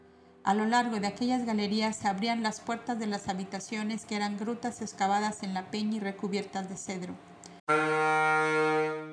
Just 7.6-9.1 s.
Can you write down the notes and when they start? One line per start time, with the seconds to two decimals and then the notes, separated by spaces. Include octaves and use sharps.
7.69 D#3